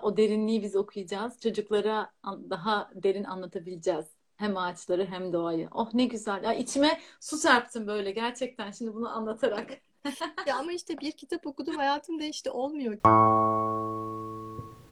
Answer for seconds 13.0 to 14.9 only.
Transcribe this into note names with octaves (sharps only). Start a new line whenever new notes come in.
A2 C#6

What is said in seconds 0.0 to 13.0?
o derinliği biz okuyacağız. Çocuklara daha derin anlatabileceğiz. Hem ağaçları hem doğayı. Oh ne güzel. Ya içime su serptin böyle gerçekten şimdi bunu anlatarak. ya ama işte bir kitap okudum hayatım değişti olmuyor.